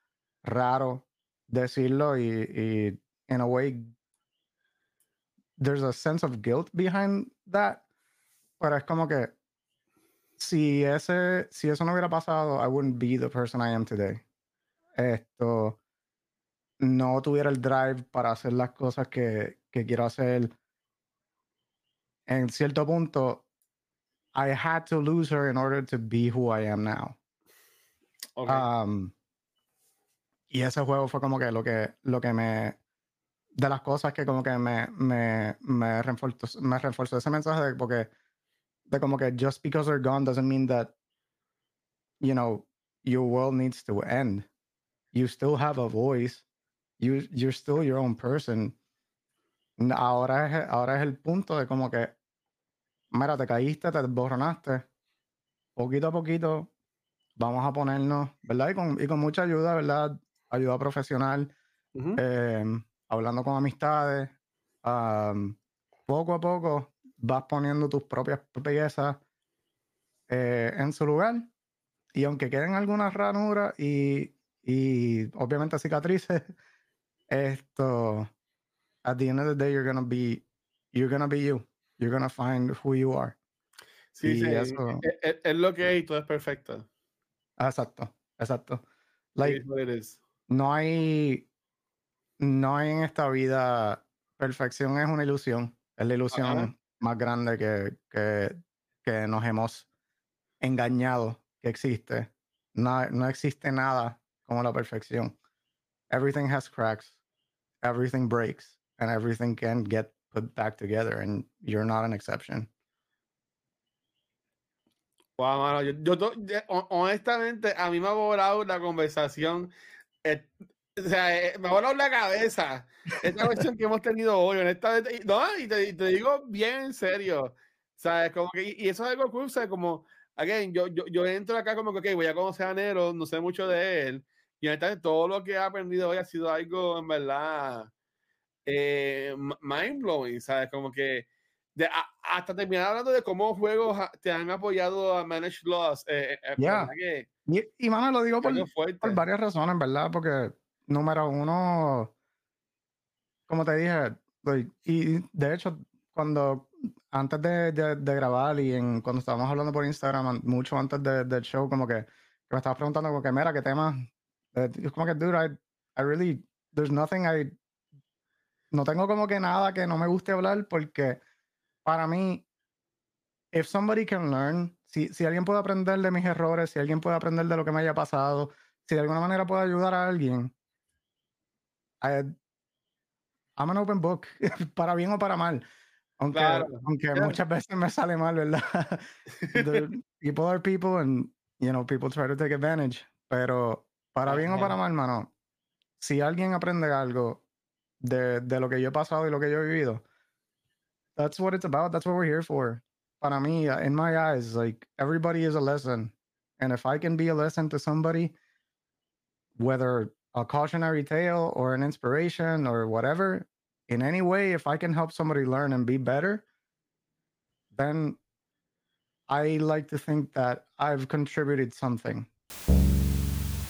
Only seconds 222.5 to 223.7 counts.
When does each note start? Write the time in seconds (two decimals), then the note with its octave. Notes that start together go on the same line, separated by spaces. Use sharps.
222.68 C#2 F#2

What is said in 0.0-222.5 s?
raro decirlo y, y in a way, there's a sense of guilt behind that. Pero es como que si ese, si eso no hubiera pasado, I wouldn't be the person I am today. Esto, no tuviera el drive para hacer las cosas que, que quiero hacer en cierto punto, I had to lose her in order to be who I am now. ok. Um, y ese juego fue como que lo que, lo que me. De las cosas que como que me, me, me, reforzó, me reforzó ese mensaje de porque. De como que just because they're gone doesn't mean that, you know, your world needs to end. You still have a voice. You, you're still your own person. Ahora es, ahora es el punto de como que, mira, te caíste, te desborronaste. Poquito a poquito vamos a ponernos, ¿verdad? Y con, y con mucha ayuda, ¿verdad? Ayuda profesional, Ujú. eh, hablando con amistades. um, poco a poco vas poniendo tus propias piezas eh, en su lugar. Y aunque queden algunas ranuras y, y obviamente cicatrices, esto, at the end of the day, you're gonna be, you're gonna be you. You're gonna find who you are. sí, y sí. eso- Es, lo que es y todo es perfecto. Exacto, exacto. Like, no hay, no hay en esta vida perfección, es una ilusión. Es la ilusión Ajá. más grande que, que, que nos hemos engañado que existe. No, no existe nada como la perfección. Everything has cracks, everything breaks, and everything can get put back together, and you're not an exception. Wow, mano, yo, yo hon- honestamente, a mí me ha volado la conversación. eh, o sea, eh, me ha volado la cabeza esta cuestión que hemos tenido hoy, honestamente. No, y te, te digo bien en serio. ¿Sabes? Como que, y y eso es algo cool, ¿sabes? Como, again, yo, yo, yo entro acá como que, ok, voy a conocer a Nero, no sé mucho de él. Y honestamente, todo lo que he aprendido hoy ha sido algo, en verdad, eh, mind blowing, ¿sabes? Como que de, a- hasta terminar hablando de cómo juegos te han apoyado a manage loss. Eh, eh, Yeah. ¿verdad que Y, y mano, lo digo por, por varias razones, ¿verdad? Porque, número uno, como te dije, like, y de hecho, cuando antes de, de- de grabar y en, cuando estábamos hablando por Instagram, mucho antes de- del show, como que, que me estabas preguntando, como que, mira, ¿qué tema? Eh, Es como que, dude, I, I really, there's nothing I, no tengo como que nada que no me guste hablar porque para mí, if somebody can learn, si, si alguien puede aprender de mis errores, si alguien puede aprender de lo que me haya pasado, si de alguna manera puedo ayudar a alguien, I- I'm an open book, para bien o para mal. Aunque, Claro. aunque muchas veces me sale mal, ¿verdad? The people are people and, you know, people try to take advantage. Pero para bien o para mal, mano, si alguien aprende algo de, de lo que yo he pasado y lo que yo he vivido, that's what it's about. That's what we're here for. Para mí, uh, in my eyes, like everybody is a lesson. And if I can be a lesson to somebody, whether a cautionary tale or an inspiration or whatever, in any way, if I can help somebody learn and be better, then I like to think that I've contributed something